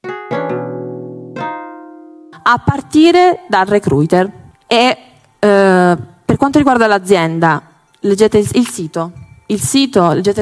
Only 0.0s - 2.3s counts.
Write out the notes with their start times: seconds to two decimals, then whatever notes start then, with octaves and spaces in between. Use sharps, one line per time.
0.04 F#4 G#4
0.31 E3 C#4 D4
0.49 B2
1.36 D#4 F4 C5